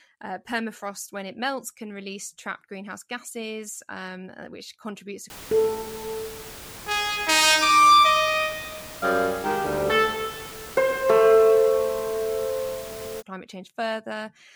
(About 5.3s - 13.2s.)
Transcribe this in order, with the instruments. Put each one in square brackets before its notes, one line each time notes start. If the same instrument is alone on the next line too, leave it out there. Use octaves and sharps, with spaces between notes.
[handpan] A4
[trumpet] G#4
D#4
D6
D#5
[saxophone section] F#2 G3 C#4 G#4 D5 F5
D#3 G#3 G4
D2 G3
A4
[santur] C5
A3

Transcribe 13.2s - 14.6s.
climate change further.